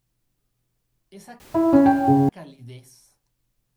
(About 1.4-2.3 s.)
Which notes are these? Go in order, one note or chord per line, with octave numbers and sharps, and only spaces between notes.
E4
C#4
G5
C#3